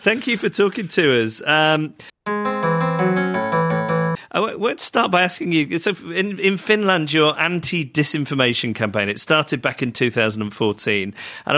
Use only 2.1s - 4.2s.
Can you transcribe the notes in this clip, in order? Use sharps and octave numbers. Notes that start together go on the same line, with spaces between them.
G#3
C4
E3
C4
F#3
C#4
A2
E3
A2
E3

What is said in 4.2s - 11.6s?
I want to start by asking you. So, in in Finland, your anti-disinformation campaign it started back in 2014, and